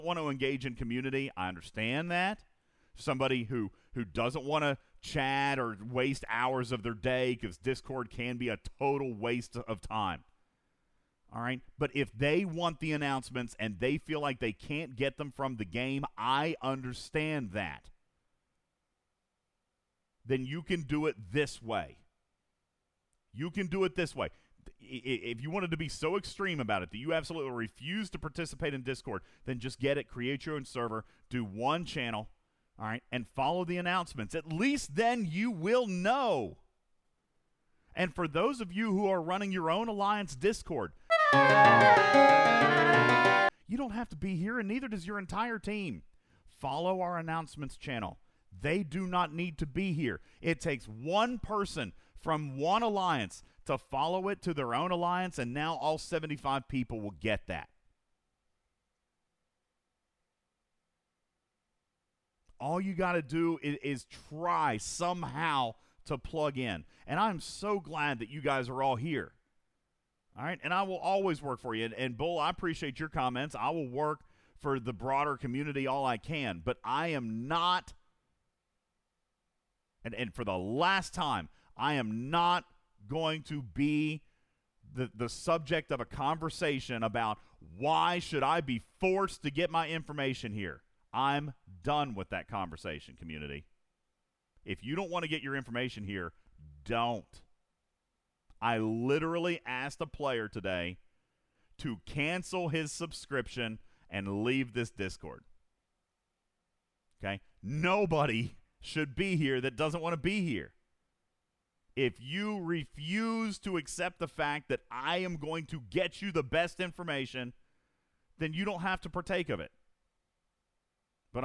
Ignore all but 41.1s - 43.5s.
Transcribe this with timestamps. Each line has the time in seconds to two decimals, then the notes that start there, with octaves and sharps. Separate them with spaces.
41.11 E5
41.18 D#5
41.25 D5
41.33 C#3 C#5
41.44 C5
41.49 G#3 C#5
41.65 A#2 D5
41.73 C#5
41.80 G#3 C5
41.89 A#4
41.97 G3 G#4
42.13 C#4
42.29 D#3
42.45 A#3
42.61 D3 G4
42.69 F4
42.77 A#3 E4
42.85 F4
42.93 B2
43.09 B3
43.25 G3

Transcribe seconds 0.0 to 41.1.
want to engage in community, I understand that. Somebody who who doesn't want to chat or waste hours of their day because Discord can be a total waste of time. All right. But if they want the announcements and they feel like they can't get them from the game, I understand that. Then you can do it this way. You can do it this way. If you wanted to be so extreme about it that you absolutely refuse to participate in Discord, then just get it, create your own server, do one channel, all right, and follow the announcements. At least then you will know. And for those of you who are running your own Alliance Discord,